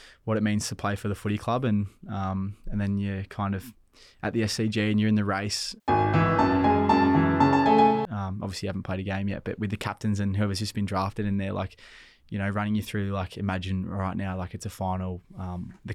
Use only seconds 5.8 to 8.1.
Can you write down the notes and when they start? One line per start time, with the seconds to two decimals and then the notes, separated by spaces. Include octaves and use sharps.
5.88 G#1 G#5
6.14 E3
6.39 F#2 A5
6.64 G#3 G#5
6.89 F#2 A5
7.15 E3
7.40 C#3 A5
7.53 A5
7.66 A3 G#5
7.78 G#5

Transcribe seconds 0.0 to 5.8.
what it means to play for the footy club, and um, and then you're kind of at the SCG and you're in the race.